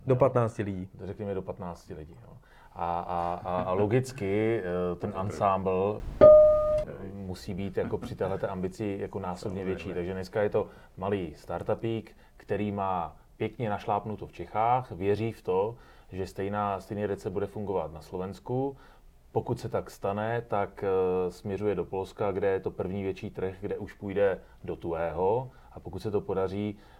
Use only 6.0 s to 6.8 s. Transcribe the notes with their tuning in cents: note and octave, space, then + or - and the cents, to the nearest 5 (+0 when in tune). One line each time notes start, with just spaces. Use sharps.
D#5 -35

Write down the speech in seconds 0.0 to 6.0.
Do 15 lidí. Řekněme do 15 lidí. Jo. A, a, a, a logicky eh, ten ensemble